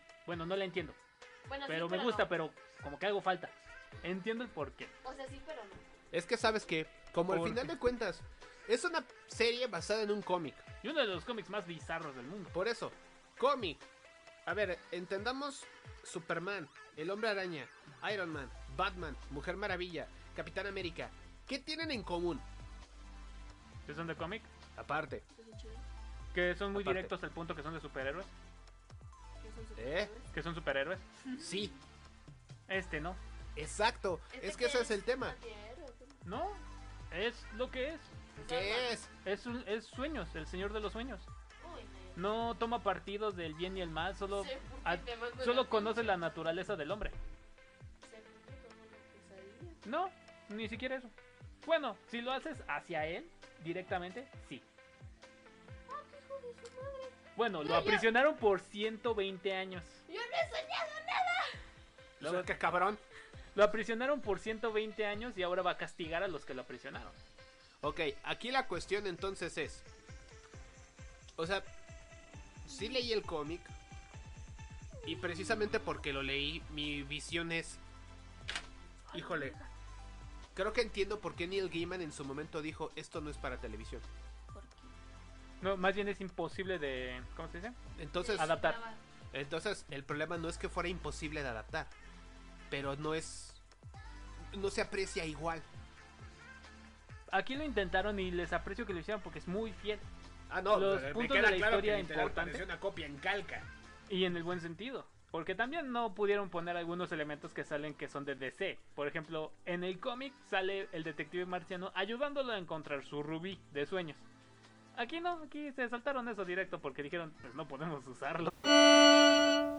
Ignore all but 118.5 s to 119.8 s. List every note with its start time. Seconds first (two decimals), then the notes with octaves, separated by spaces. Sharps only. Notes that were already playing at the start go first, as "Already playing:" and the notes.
118.66 D4 E5 F#6